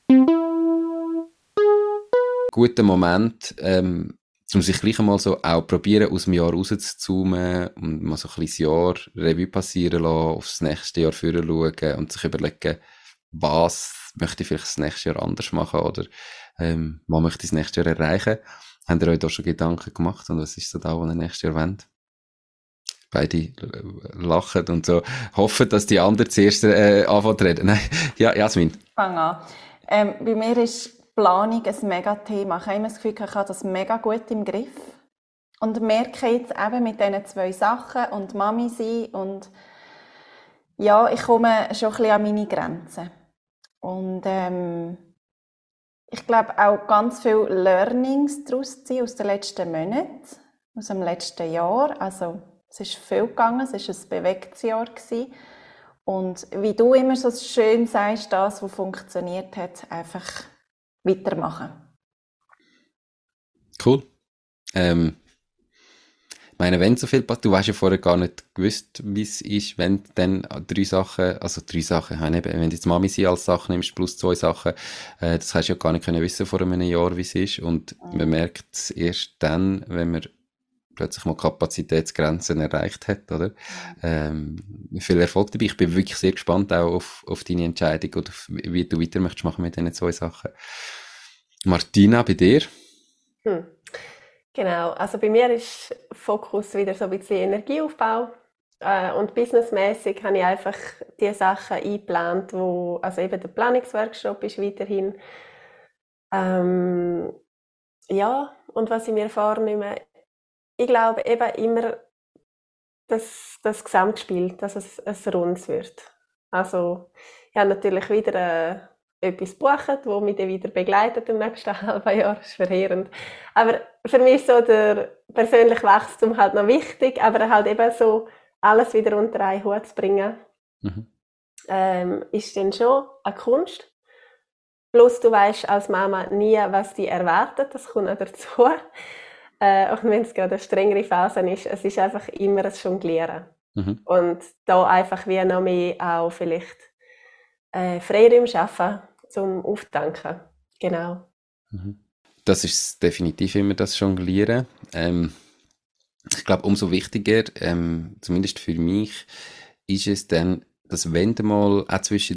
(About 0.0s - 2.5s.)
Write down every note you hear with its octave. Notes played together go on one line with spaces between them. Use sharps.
C4
E4
G#4
B4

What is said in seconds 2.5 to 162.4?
guten Moment, ähm, um sich gleich einmal so auch probieren, aus dem Jahr rauszuzoomen und mal so ein das Jahr Revue passieren lassen, aufs nächste Jahr führen schauen und sich überlegen, was möchte ich vielleicht das nächste Jahr anders machen oder ähm, was möchte ich das nächste Jahr erreichen? Habt ihr euch da schon Gedanken gemacht und was ist so da, was ihr nächstes Jahr wollt? Beide äh, lachen und so hoffen, dass die anderen zuerst äh, anfangen zu reden. Nein, ja, Jasmin. Fang an. Ähm, bei mir ist Planung ein mega Thema. Ich habe immer das Gefühl, ich habe das mega gut im Griff. Und merke jetzt eben mit diesen zwei Sachen und Mami sein und ja, ich komme schon ein bisschen an meine Grenzen. Und ähm, ich glaube auch ganz viele Learnings daraus ziehen aus den letzten Monaten, aus dem letzten Jahr. Also es ist viel gegangen, es ist ein bewegtes Jahr gewesen. Und wie du immer so schön sagst, das, was funktioniert hat, einfach weitermachen. Cool. Ähm, meine, wenn so viel passiert, du hast ja vorher gar nicht gewusst, wie es ist, wenn dann drei Sachen, also drei Sachen, wenn du jetzt Mami sie als Sache nimmst, plus zwei Sachen, äh, das hast du ja gar nicht können wissen vor einem Jahr, wie es ist. Und mhm. man merkt es erst dann, wenn man plötzlich mal Kapazitätsgrenzen erreicht hat, oder? Ähm, viel Erfolg dabei. Ich bin wirklich sehr gespannt auch auf, auf deine Entscheidung oder auf, wie du weiter möchtest machen mit diesen zwei Sachen. Martina, bei dir? Hm. Genau, also bei mir ist Fokus wieder so ein bisschen Energieaufbau äh, und businessmäßig habe ich einfach die Sachen eingeplant, wo also eben der Planungsworkshop ist weiterhin ähm, ja und was ich mir vornehme, ich glaube eben immer das, das Gesamtspiel, dass es ein Rundes wird. Also ich habe natürlich wieder äh, etwas buchen, wo mich dann wieder begleitet im nächsten halben Jahr. Das ist verheerend. Aber für mich ist so der persönliche Wachstum halt noch wichtig, aber halt eben so alles wieder unter einen Hut zu bringen, mhm. ähm, ist dann schon eine Kunst. Plus du weißt als Mama nie, was die erwartet, das kommt auch dazu. Äh, auch wenn es gerade eine strengere Phase ist, es ist einfach immer ein Jonglieren. Mhm. Und da einfach wie noch mehr auch vielleicht äh, Freiraum schaffen, zum Auftanken. Genau. Mhm. Das ist definitiv immer das Jonglieren. Ähm, ich glaube, umso wichtiger, ähm, zumindest für mich, ist es dann, dass wenn du mal auch zwischen